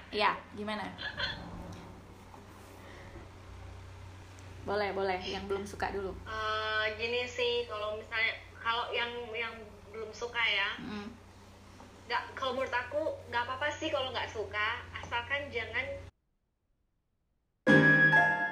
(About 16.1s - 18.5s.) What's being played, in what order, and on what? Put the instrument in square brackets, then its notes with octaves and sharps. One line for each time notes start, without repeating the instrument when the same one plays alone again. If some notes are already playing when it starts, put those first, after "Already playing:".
[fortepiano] D#3 G3 C4 [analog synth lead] G#6
[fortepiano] F5 A5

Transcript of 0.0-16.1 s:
ya gimana boleh boleh yang belum suka dulu Eh, gini sih kalau misalnya kalau yang yang belum suka ya Mm. nggak kalau menurut aku nggak apa-apa sih kalau nggak suka asalkan jangan